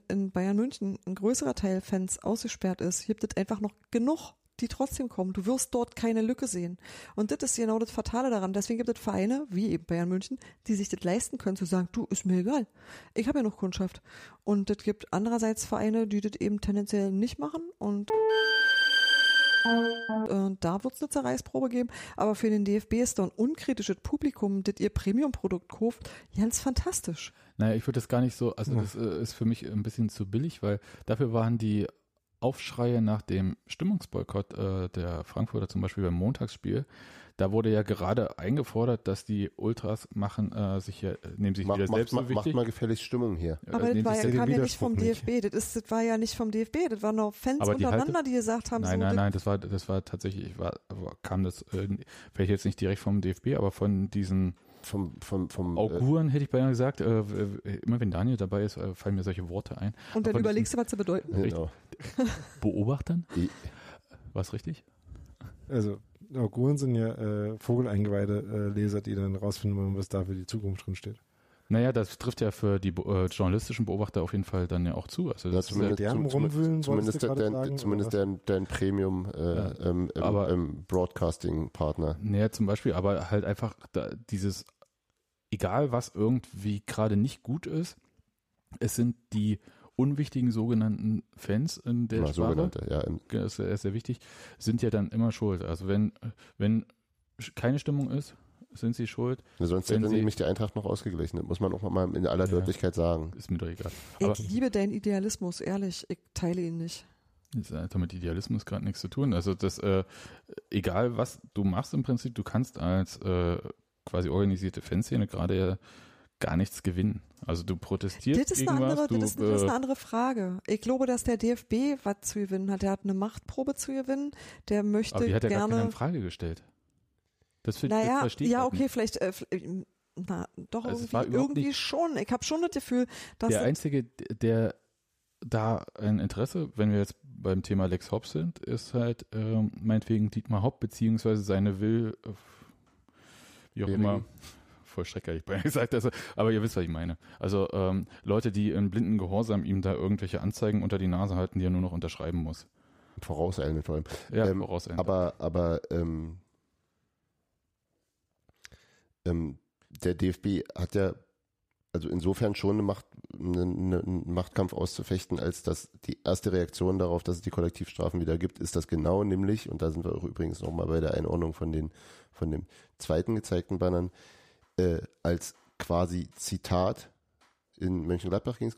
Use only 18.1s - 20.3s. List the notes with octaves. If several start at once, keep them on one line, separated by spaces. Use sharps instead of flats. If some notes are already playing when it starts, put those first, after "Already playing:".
Already playing: A4
G6
A#3
A3